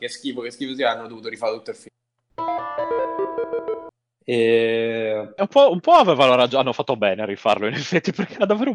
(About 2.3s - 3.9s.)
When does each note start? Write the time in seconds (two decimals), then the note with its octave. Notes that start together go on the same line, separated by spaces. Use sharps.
2.38 E4
2.48 F5
2.58 D4
2.78 E4 D5
2.91 A#4
2.99 C5
3.19 G4
3.38 A#4
3.53 A#4
3.68 A4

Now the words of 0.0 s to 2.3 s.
che schifo, che schifo si hanno dovuto rifare tutto il film.